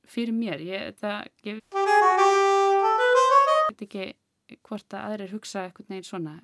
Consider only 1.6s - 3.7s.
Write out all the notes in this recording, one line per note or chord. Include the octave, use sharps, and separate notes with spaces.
G4
G#4
F#4
G4
A4
B4
C5
C#5
D#5